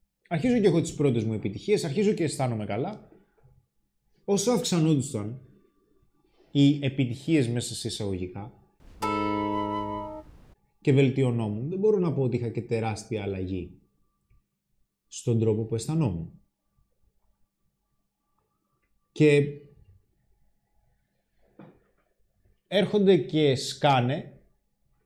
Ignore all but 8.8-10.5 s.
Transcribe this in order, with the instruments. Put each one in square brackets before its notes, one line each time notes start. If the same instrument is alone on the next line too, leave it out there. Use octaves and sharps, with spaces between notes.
[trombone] G#2 [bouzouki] D#4 A4 [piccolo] B5